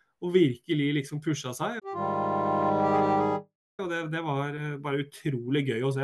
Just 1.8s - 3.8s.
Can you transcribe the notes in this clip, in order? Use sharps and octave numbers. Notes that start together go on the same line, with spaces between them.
G4
G#2 D#3 G3 F4
G4
G#4
G4
G#4